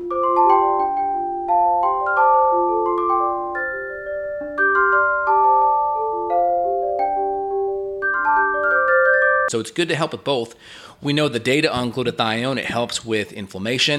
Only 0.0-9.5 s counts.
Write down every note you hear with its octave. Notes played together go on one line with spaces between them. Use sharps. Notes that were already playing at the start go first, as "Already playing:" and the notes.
Already playing: F4
C5 D6
F4 C6
A5
G4 G5 C6
D5
D4 G5
G4 G5
F4
F4
C5 F5 A5
C5
G4 G5 C6
D5
F6
C5 A5 D6
C5
F4
A4
F4 C6
D6
F4
G5 C6
D5
D4
C5 F6 A6
G4
D5
D5
D5
D4
G4 D6 G6
G4 C6 F6
D5 C6 F6
D5
G4 A5 D6
C5 A5 D6
D5 A5 D6
D5
A4
F4
C5 F5
C5
G4
D5
D4 G5
G4
G4
G4
D5
D5
D4 D6 G6
C6 F6
D4
A5 D6
G4 D6 G6
D5
F6
C5 D6 G6
C5 F6 A6
D5 G6
A6
D5 D6 G6